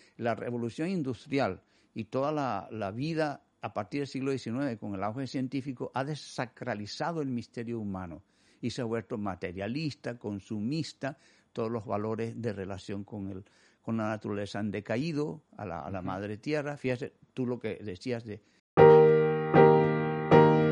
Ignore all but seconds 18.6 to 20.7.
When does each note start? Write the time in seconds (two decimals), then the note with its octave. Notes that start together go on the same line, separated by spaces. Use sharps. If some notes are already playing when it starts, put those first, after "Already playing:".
18.77 D#3 A#3 G4 A#4
19.54 D#3 A#3 G4 A#4
20.31 D#3 A#3 G4 A#4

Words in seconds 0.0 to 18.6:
La revolución industrial y toda la, vida a partir del siglo XIX, con el auge científico, ha desacralizado el misterio humano y se ha vuelto materialista, consumista, todos los valores de relación con, el, con la naturaleza han decaído, a la, a la madre tierra. Fíjate tú lo que decías de